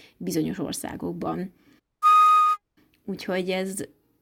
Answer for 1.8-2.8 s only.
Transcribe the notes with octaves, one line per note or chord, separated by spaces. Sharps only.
D#6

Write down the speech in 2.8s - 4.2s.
Úgyhogy ez